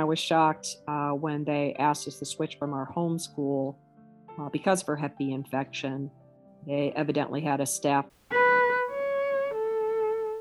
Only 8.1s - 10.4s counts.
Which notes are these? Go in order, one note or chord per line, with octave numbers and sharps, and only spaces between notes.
B4
C#5
A4